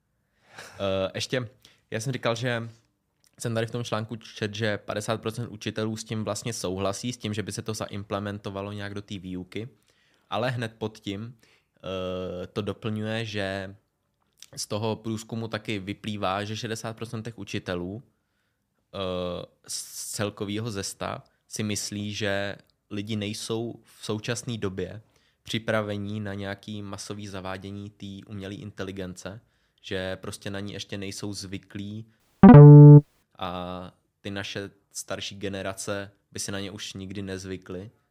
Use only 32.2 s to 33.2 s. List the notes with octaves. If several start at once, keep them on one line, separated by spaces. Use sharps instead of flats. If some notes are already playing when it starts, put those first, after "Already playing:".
G3
B3
D3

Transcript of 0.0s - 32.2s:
ještě, já jsem říkal, že jsem tady v tom článku čet, že 50% učitelů s tím vlastně souhlasí, s tím, že by se to zaimplementovalo nějak do té výuky, ale hned pod tím uh, to doplňuje, že z toho průzkumu taky vyplývá, že 60% těch učitelů z celkového zesta si myslí, že lidi nejsou v současné době připravení na nějaký masový zavádění té umělé inteligence, že prostě na ní ještě nejsou zvyklí